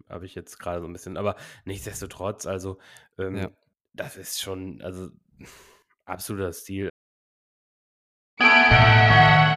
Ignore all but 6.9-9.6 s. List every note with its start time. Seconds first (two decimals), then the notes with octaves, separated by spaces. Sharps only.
8.40 A3 B3 G#5 D7
8.71 A2 A3 D#5 E5 F#5
9.10 D#3 C#5 F#5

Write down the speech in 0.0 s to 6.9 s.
Habe ich jetzt gerade so ein bisschen, aber nichtsdestotrotz, also ähm, ja. das ist schon, also absoluter Stil.